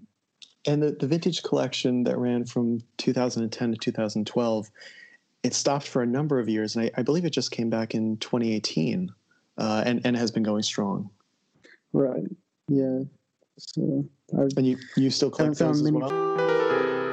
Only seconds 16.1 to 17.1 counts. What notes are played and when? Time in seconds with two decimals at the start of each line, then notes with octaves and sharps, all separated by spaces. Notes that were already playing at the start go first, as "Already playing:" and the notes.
Already playing: E3 G4
16.36 E3 B4
16.49 A#4
16.60 A4
16.70 C3 G#4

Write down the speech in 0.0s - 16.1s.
And the, the vintage collection that ran from 2010 to 2012, it stopped for a number of years, and I, I believe it just came back in 2018, uh, and and has been going strong. Right. Yeah. So I've, and you you still collect those as well?